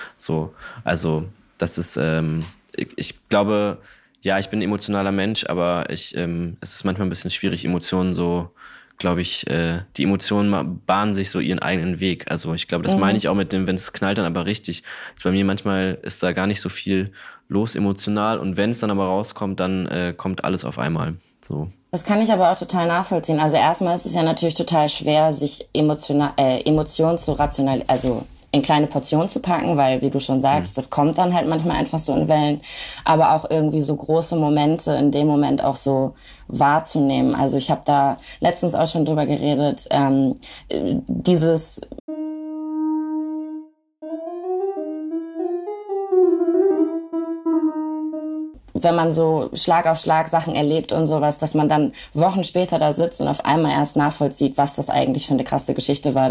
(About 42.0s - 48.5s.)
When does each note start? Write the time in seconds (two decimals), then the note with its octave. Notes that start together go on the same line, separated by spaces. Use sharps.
42.08 D#4
44.02 D#4
44.10 E4
44.26 F4
44.43 F#4
44.60 G4
44.77 D#4
45.11 E4
45.39 F#4
45.44 F4
45.66 G#4
45.89 G4
46.11 F#4
46.23 F4
46.28 E4
46.40 F4
46.44 E4
46.54 F#4
46.62 G4
46.71 D#4
46.78 E4
47.13 E4
47.45 E4
47.53 D#4
47.67 D#4
48.13 D#4